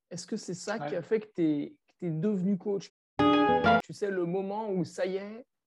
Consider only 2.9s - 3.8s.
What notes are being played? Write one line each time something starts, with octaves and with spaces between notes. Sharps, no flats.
D4 G#4
G#5
B3
A3 A#4 D5 F5 B5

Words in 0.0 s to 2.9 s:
Est-ce que c'est ça qui a fait que tu es, devenu coach?